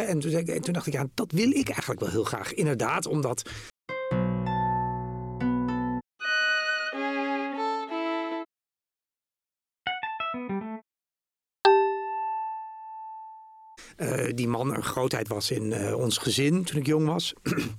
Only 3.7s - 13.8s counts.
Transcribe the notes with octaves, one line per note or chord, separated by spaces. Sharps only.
C5
B1
A5
B3
A4
D#5 F#6
C#4 G#4
A4
E4 A4
F#5
A5
E5
B3
G3
A3
G4 A5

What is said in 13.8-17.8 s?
uh, die man een grootheid was in uh, ons gezin toen ik jong was.